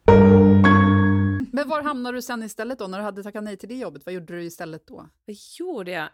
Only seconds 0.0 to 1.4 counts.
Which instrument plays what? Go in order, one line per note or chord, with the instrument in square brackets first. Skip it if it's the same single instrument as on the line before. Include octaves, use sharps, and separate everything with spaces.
[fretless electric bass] G2 [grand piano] A#4
[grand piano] C#6 G#6